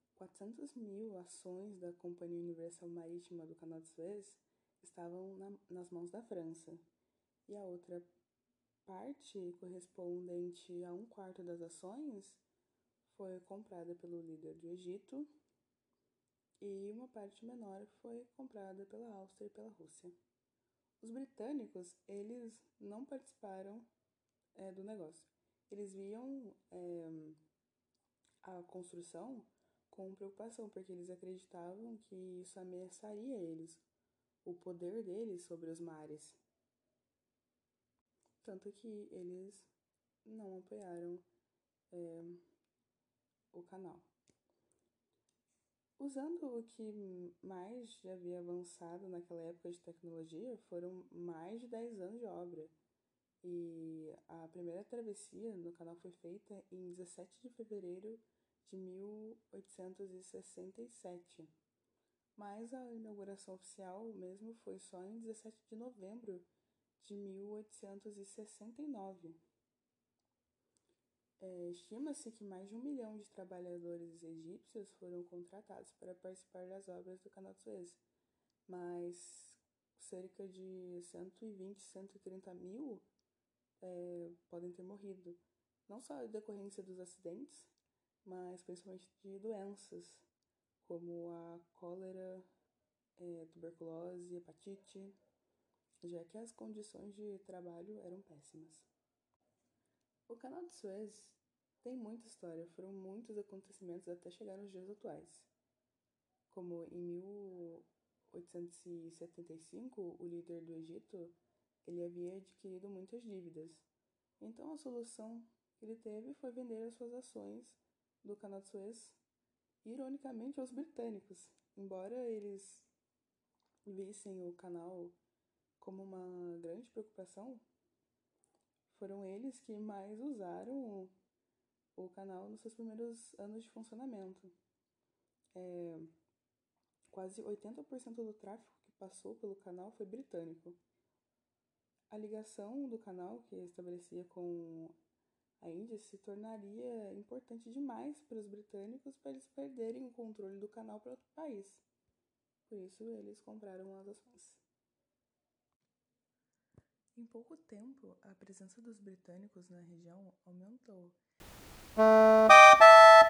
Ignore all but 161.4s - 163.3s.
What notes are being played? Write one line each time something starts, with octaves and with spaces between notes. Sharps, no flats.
A3
D#5 G5 D6 D#6
E5 A5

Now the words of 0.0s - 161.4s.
400 mil ações da Companhia Universal Marítima do Canal de Suez estavam na, nas mãos da França, e a outra parte, correspondente a um quarto das ações, foi comprada pelo líder do Egito, e uma parte menor foi comprada pela Áustria e pela Rússia. Os britânicos, eles não participaram é, do negócio. Eles viam é, a construção com preocupação, porque eles acreditavam que isso ameaçaria eles, o poder deles sobre os mares. Tanto que eles não apoiaram é, o canal. Usando o que mais já havia avançado naquela época de tecnologia, foram mais de 10 anos de obra. E a primeira travessia no canal foi feita em 17 de fevereiro de 1867. Mas a inauguração oficial mesmo foi só em 17 de novembro de 1869. É, Estima-se que mais de um milhão de trabalhadores egípcios foram contratados para participar das obras do Canal de Suez, mas cerca de 120, 130 mil é, podem ter morrido, não só em decorrência dos acidentes, mas principalmente de doenças, como a cólera, é, tuberculose, hepatite, já que as condições de trabalho eram péssimas. O canal de Suez tem muita história, foram muitos acontecimentos até chegar nos dias atuais. Como em 1875, o líder do Egito ele havia adquirido muitas dívidas. Então a solução que ele teve foi vender as suas ações do canal de Suez, ironicamente, aos britânicos. Embora eles vissem o canal como uma grande preocupação, foram eles que mais usaram o canal nos seus primeiros anos de funcionamento. É, quase 80% do tráfego que passou pelo canal foi britânico. A ligação do canal que estabelecia com a Índia se tornaria importante demais para os britânicos para eles perderem o controle do canal para outro país. Por isso, eles compraram as ações. Em pouco tempo, a presença dos britânicos na região aumentou,